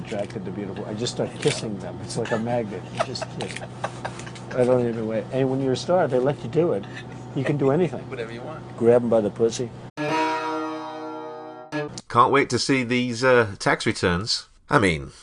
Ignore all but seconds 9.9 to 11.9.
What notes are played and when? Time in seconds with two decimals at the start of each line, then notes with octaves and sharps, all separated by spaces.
9.97 D3
10.08 B2 D#3
11.72 D3